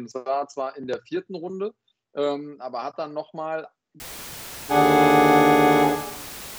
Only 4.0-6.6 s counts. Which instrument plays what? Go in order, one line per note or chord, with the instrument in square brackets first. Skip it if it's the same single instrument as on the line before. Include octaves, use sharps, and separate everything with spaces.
[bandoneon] D#2 D3 D4 G#4 F#5 G#5